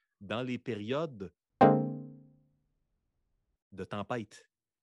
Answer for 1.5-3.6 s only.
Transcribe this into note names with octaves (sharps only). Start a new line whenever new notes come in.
D3 G#3 A#3 C4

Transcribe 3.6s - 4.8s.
de tempête,